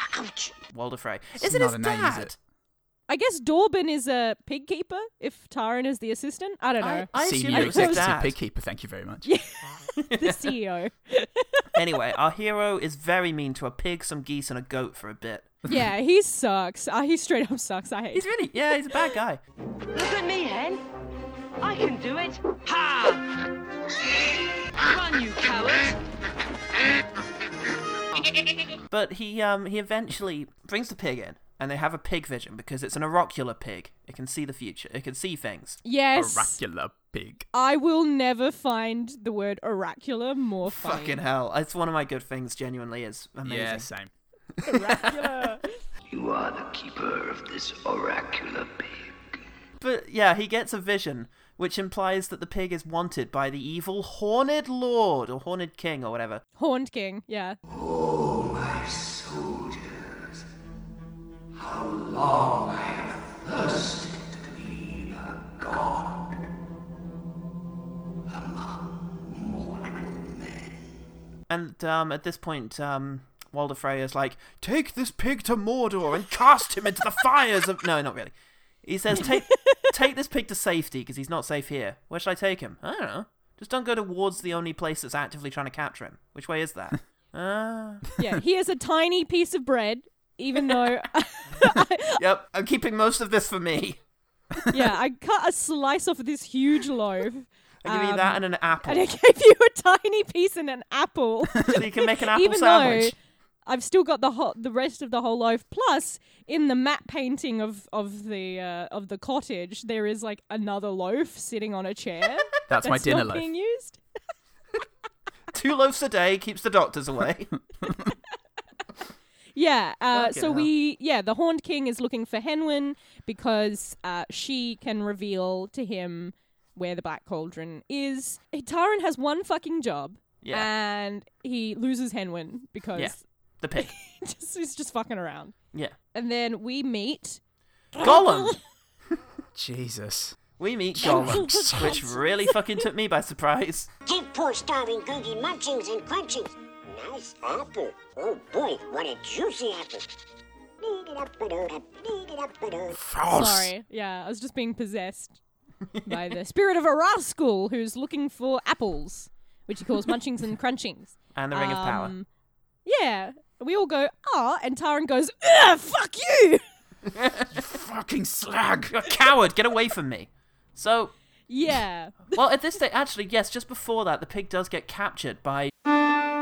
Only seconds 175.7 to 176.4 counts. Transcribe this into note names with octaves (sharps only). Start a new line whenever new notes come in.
D4